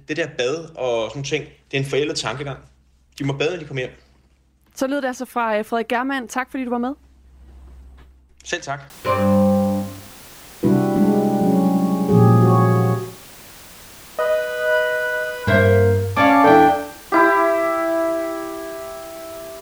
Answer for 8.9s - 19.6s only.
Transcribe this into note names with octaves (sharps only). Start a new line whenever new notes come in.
G2 C4 D5
C3 G3 D4 E4 F#4 B4
G3 G#3 D4
F#3 C#4
A#2 F3 G4 G#4
F#4 C#5
B4 D#5
G2 A#3 C5 E5
C#4 D5 F5 A5 D6
E2 D4 E4 A4 G5
E4 G4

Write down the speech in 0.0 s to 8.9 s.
Det der bad og sådan ting, det er en forældet tankegang. De må bade, når de kommer hjem. Så lyder det altså fra øh, Frederik Germann. Tak fordi du var med. Selv tak.